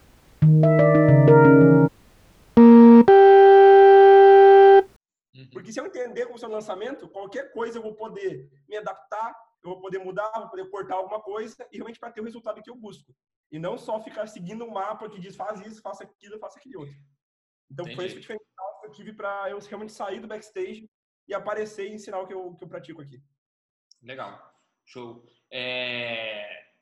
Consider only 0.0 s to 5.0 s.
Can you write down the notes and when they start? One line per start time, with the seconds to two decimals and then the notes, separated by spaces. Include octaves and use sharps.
0.42 D#3
0.63 E5
0.79 D5
0.95 D#4
1.08 C#3
1.28 A#4
1.45 C#4
1.61 E3
2.57 A#3
3.08 G4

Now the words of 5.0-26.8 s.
Uhum. Porque se eu entender como funciona o lançamento, qualquer coisa eu vou poder me adaptar, eu vou poder mudar, vou poder cortar alguma coisa e realmente para ter o resultado que eu busco. E não só ficar seguindo um mapa que diz faz isso, faça aquilo, faça aquele outro. Então Entendi. foi esse diferencial que eu tive para eu realmente sair do backstage e aparecer e ensinar o que eu, que eu pratico aqui. Legal. Show. É...